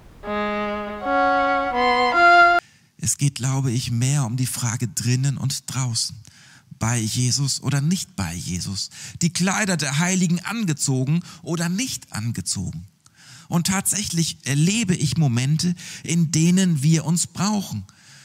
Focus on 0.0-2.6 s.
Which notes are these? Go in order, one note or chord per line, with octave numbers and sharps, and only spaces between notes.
G#3
C#4 F#5
B3 C6
F4 F5